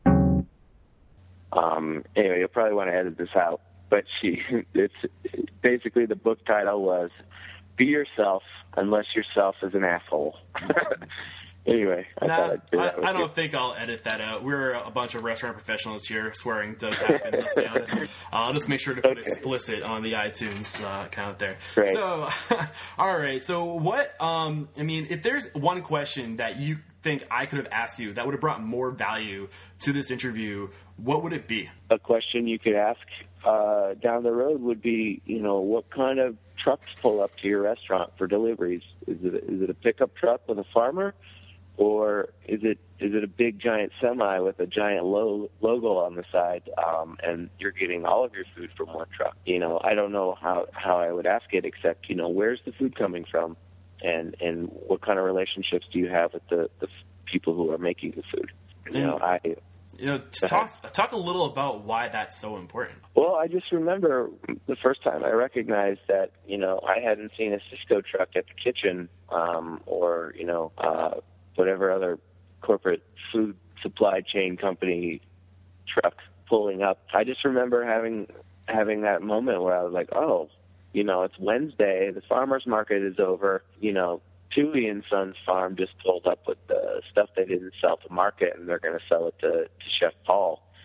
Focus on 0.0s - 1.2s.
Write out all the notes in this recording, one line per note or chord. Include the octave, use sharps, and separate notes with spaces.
D#2 C#3 F#3 C4